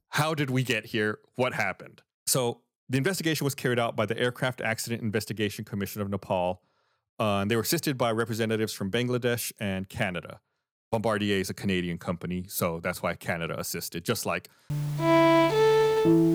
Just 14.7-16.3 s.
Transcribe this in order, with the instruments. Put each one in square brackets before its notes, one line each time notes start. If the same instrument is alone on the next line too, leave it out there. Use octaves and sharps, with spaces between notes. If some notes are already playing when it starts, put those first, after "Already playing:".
Already playing: [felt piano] D3
[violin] E4
A4
[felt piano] E3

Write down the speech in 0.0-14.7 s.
How did we get here? What happened? So the investigation was carried out by the Aircraft Accident Investigation Commission of Nepal, uh, and they were assisted by representatives from Bangladesh and Canada. Bombardier is a Canadian company, so that's why Canada assisted, just like